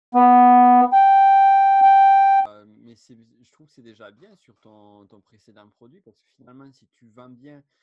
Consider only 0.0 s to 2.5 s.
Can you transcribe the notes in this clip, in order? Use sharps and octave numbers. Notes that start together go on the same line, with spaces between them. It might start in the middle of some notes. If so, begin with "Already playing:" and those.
B3
G5
G5